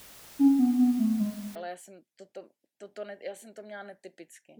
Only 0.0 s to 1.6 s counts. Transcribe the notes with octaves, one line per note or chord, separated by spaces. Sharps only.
C#4
B3
B3
A3
G#3